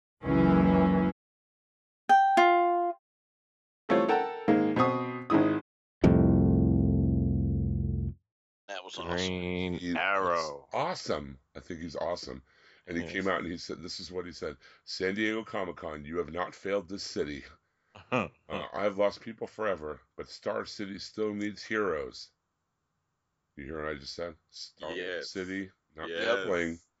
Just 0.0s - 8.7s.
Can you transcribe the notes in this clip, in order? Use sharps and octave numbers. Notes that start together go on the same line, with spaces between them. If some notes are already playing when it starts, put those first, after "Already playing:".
F#1 C#2 F#2 E3 C#4
G5
F4
E3 G3 A3 C4 F4 C#5
A4 A#4 F#5 G5 A5
G#2 D#3 G#3 A#3
B2 C4 C#6 D#6
G#1 D#3 G#3 E4 D#6
C2 F2 A2